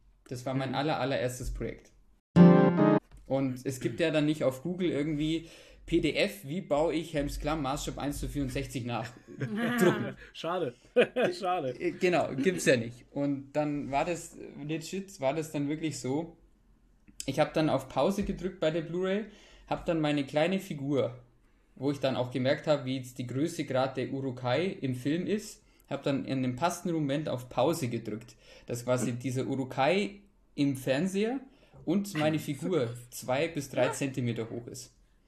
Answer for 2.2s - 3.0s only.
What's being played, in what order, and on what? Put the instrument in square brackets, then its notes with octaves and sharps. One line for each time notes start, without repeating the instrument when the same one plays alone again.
[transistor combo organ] D3 G3 C4 [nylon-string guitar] F3
[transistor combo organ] D3 G#3 D#4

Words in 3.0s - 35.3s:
Und es gibt ja dann nicht auf Google irgendwie PDF, wie baue ich Helms Klamm Maßstab 1 zu 64 nach? Drucken. Schade. Schade. Äh, genau, gibt's ja nicht. Und dann war das, legit, war das dann wirklich so. Ich habe dann auf Pause gedrückt bei der Blu-ray, habe dann meine kleine Figur, wo ich dann auch gemerkt habe, wie jetzt die Größe gerade der Urukai im Film ist, habe dann in dem passenden Moment auf Pause gedrückt. Das quasi dieser Urukai im Fernseher und meine Figur zwei bis drei Zentimeter hoch ist.